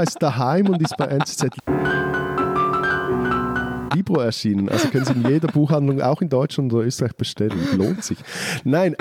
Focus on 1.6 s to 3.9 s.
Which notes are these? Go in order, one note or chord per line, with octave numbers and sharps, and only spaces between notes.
D2 C#3 F#3
F#6
G6
F#6
D2 C#3 F#3 E6
D6
E6
G6
F#6
C#2 B2 F#3
F#6
E6
F#6